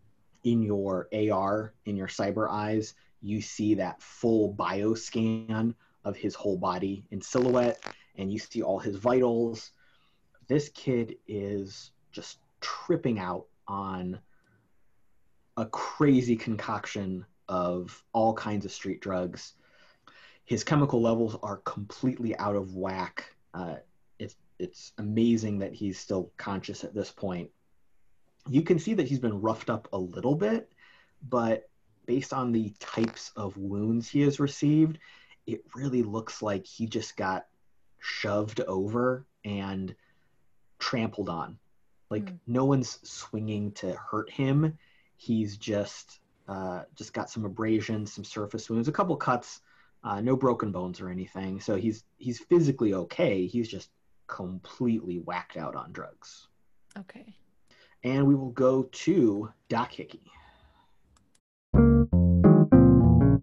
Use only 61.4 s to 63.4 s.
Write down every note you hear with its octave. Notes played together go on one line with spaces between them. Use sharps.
C#2 F#3 A#3
F2
D#3 E3 F#3 G#3
C#2 A#2 F3 C4
E2 A#2
A#1 C#3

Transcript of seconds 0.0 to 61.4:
in your AR, in your cyber eyes, you see that full bioscan of his whole body in silhouette, and you see all his vitals. This kid is just tripping out on a crazy concoction of all kinds of street drugs his chemical levels are completely out of whack. Uh, it's it's amazing that he's still conscious at this point. You can see that he's been roughed up a little bit, but based on the types of wounds he has received, it really looks like he just got shoved over and trampled on. Like Hmm. no one's swinging to hurt him. He's just uh, just got some abrasions, some surface wounds, a couple cuts, uh, no broken bones or anything. So he's he's physically okay. He's just completely whacked out on drugs. Okay. And we will go to Doc Hickey.